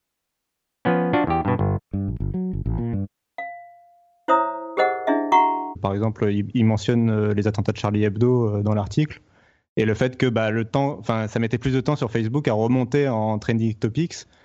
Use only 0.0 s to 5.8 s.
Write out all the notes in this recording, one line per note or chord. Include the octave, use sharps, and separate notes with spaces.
F3 B3 C#4
F3 D4 F4 F#4
E2 G4
G2 B2
G1
G2
A#1
G1
F#3
G1
A1
A#2
G2
F5
E4 C5 C#5 E5 A#5 D#6
G4 G#4 A#4 C5 D#5 F#5
D4 E4 G#4 D#5 E5
F#4 E5 F#5 A#5 C#6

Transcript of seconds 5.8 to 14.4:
Par exemple, il, il mentionne les attentats de Charlie Hebdo dans l'article et le fait que bah, le temps, ça mettait plus de temps sur Facebook à remonter en trending topics